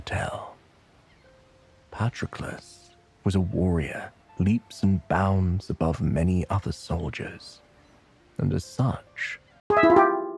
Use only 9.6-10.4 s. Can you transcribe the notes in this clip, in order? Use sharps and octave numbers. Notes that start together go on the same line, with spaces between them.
G#4
E5
E4
F4
G4